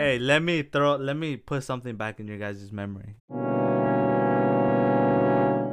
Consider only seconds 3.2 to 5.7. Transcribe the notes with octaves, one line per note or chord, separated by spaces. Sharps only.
B2 D3 E3 G3 A#3 C#4